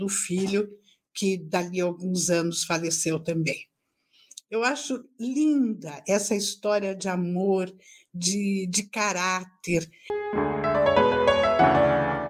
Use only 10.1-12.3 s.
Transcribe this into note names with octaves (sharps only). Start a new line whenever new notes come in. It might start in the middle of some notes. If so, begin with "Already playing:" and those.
Already playing: G#4
D2 D3 G#3
E5
D5
C#5
E2 B2 G#3 B4
B4
C#5
E5
D2 C#3 E3 F#5
D5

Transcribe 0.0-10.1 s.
do filho, que dali a alguns anos faleceu também. Eu acho linda essa história de amor, de, de caráter,